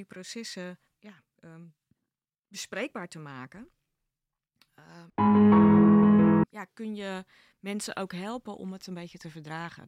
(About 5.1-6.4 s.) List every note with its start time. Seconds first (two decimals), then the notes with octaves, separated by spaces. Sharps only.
5.18 G#2 G#5 B5
5.35 G#3
5.52 E3 A#5 C#6
5.69 G#2
5.86 G#2
6.03 G#3
6.19 E3